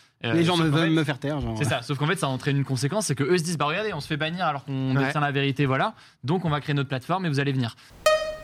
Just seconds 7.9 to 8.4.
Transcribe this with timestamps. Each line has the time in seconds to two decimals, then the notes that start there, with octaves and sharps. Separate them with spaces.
8.06 D#5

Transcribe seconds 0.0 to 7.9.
Euh, Les gens me veulent fait- me faire taire. c'est ça, sauf qu'en fait ça entraîne une conséquence, c'est que eux se disent bah regardez, on se fait bannir alors qu'on Ouais. détient la vérité, voilà. Donc on va créer notre plateforme et vous allez venir.